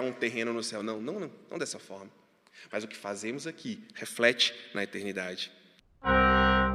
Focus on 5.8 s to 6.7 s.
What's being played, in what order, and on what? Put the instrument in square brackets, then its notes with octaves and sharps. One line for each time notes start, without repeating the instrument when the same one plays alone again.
[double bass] C2 [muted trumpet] C4 [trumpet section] G4 A#4 F#5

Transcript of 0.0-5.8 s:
um terreno no céu. Não, não, não, não dessa forma. Mas o que fazemos aqui reflete na eternidade.